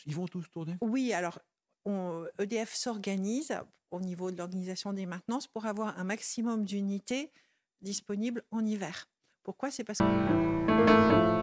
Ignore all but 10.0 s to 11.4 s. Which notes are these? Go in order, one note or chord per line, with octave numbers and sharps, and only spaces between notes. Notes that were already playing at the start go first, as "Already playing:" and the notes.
Already playing: C3 E3 G3 A3
A2 E3
A3
A#3
A3
A2 F3 A3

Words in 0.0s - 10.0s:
Ils vont tous tourner? Oui, alors EDF s'organise au niveau de l'organisation des maintenances pour avoir un maximum d'unités disponibles en hiver. Pourquoi? C'est parce